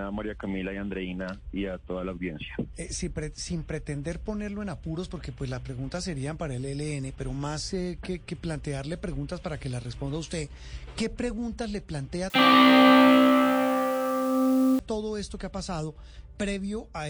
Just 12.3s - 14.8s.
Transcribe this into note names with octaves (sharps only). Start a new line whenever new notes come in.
C4 D5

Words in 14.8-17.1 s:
todo esto que ha pasado previo a